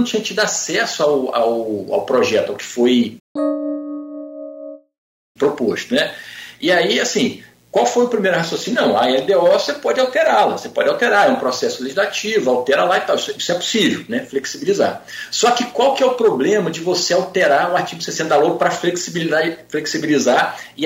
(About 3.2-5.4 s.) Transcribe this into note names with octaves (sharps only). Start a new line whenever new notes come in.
D4 C#5 D#5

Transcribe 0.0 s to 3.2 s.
tinha tido acesso ao, ao, ao projeto, ao que foi